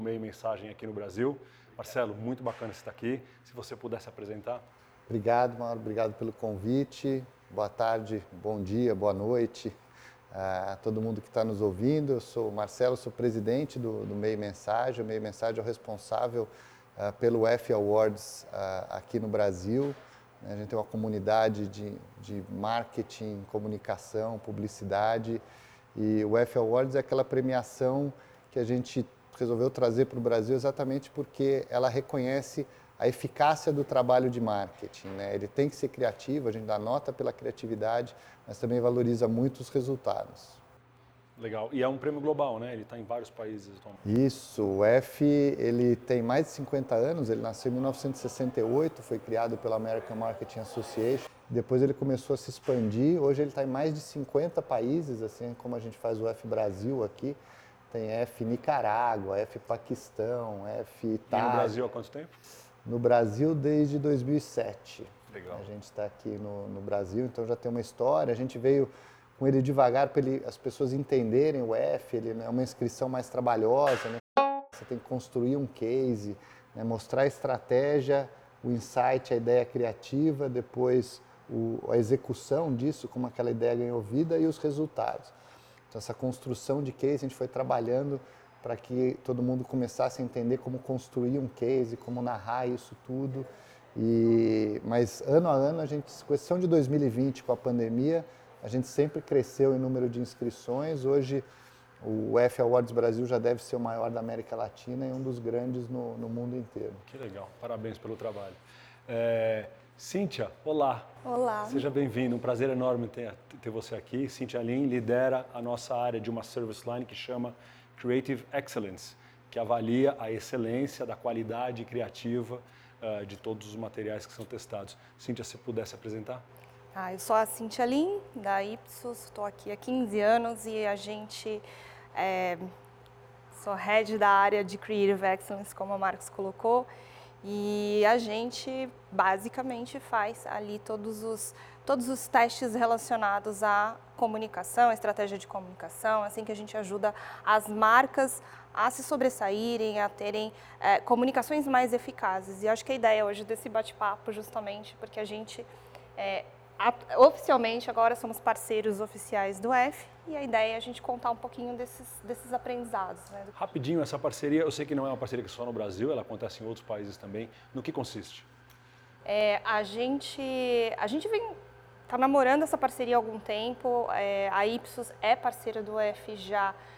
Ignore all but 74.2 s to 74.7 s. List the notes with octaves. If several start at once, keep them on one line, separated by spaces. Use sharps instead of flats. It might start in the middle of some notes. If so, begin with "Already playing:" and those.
C#4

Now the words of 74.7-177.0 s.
você tem que construir um case, né? mostrar a estratégia, o insight, a ideia criativa, depois o, a execução disso, como aquela ideia ganhou vida e os resultados. Então essa construção de case a gente foi trabalhando para que todo mundo começasse a entender como construir um case, como narrar isso tudo. E, mas ano a ano a gente, questão de 2020 com a pandemia, a gente sempre cresceu em número de inscrições. Hoje, o F Awards Brasil já deve ser o maior da América Latina e um dos grandes no, no mundo inteiro. Que legal, parabéns pelo trabalho. É, Cíntia, olá. Olá. Seja bem-vindo, um prazer enorme ter, ter você aqui. Cíntia Lin lidera a nossa área de uma service line que chama Creative Excellence, que avalia a excelência da qualidade criativa uh, de todos os materiais que são testados. Cíntia, se pudesse apresentar? Ah, eu sou a Cintia Lin, da Ipsos, estou aqui há 15 anos e a gente é, sou head da área de Creative Excellence, como a Marcos colocou, e a gente basicamente faz ali todos os, todos os testes relacionados à comunicação, estratégia de comunicação, assim que a gente ajuda as marcas a se sobressaírem, a terem é, comunicações mais eficazes. E acho que a ideia hoje desse bate-papo, justamente porque a gente é, oficialmente agora somos parceiros oficiais do F e a ideia é a gente contar um pouquinho desses, desses aprendizados. Né? Rapidinho, essa parceria, eu sei que não é uma parceria que só no Brasil, ela acontece em outros países também. No que consiste? É, a gente a gente vem tá namorando essa parceria há algum tempo. É, a Ipsos é parceira do F já